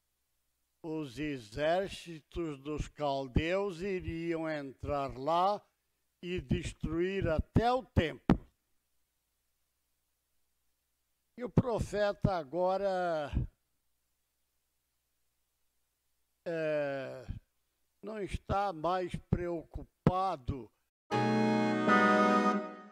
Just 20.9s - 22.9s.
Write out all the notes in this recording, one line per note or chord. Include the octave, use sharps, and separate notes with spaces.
B2 F#3 A3 D#4 G#4 G#5
G3 G#3 B3 D#5